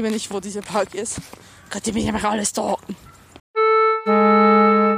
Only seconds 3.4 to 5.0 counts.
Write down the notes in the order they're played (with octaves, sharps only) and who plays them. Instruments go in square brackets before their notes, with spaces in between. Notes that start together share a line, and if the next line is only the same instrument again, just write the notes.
[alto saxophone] A4
[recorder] G#3 [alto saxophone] A4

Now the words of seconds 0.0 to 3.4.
eben nicht, wo dieser Park ist. Könnt ihr mich einfach alles stalken.